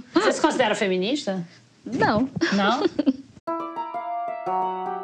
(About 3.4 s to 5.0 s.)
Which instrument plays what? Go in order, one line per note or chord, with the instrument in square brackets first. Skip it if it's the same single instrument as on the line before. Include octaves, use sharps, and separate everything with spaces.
[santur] E4
D5
A#5
F5
E5
F#3
F#5
G4